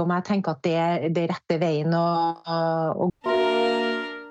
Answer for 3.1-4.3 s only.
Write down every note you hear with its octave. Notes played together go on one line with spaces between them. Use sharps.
A#3 D4 F#4 A#4 E5 C6